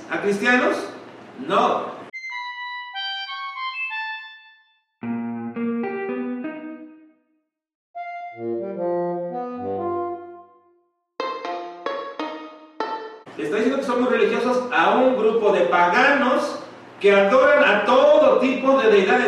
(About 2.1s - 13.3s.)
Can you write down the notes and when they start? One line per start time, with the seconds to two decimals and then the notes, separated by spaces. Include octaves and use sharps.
2.13 C7
2.31 B5
2.56 B5
2.94 G5
3.28 C#6
3.55 C6
3.73 E7
3.90 A5
5.03 A#2
5.56 A#3
5.83 G4
6.09 B3
6.44 D#4
7.97 F5
8.34 A#2
8.59 G3
8.75 F3
9.31 B3
9.57 G2
9.78 F4
11.20 C5
11.45 F3
11.86 C#5
12.19 D#4
12.80 A4